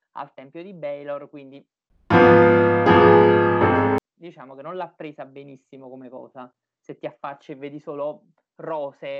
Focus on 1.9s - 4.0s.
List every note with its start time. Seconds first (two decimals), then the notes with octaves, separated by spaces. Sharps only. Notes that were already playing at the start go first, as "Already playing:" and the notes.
2.10 G#2 F3 B3 F4
2.86 G#2 F3 B3 G#4
3.61 G#2 G#3 C4 A4